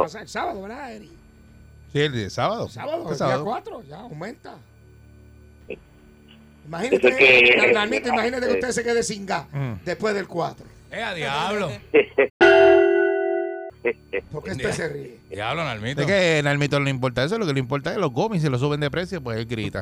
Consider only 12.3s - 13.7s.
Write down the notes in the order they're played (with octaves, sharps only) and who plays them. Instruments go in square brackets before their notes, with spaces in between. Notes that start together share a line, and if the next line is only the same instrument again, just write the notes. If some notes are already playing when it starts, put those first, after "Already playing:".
[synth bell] F4 G4 E5 F#5 F#6 B6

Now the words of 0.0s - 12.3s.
pasa el sábado, ¿verdad, Eri? Sí, el de sábado. El sábado, ¿Qué el sábado? día 4, ya aumenta. Imagínate, que- imagínate que eh, usted se quede sin gas Mm. después del 4. Eh, a diablo.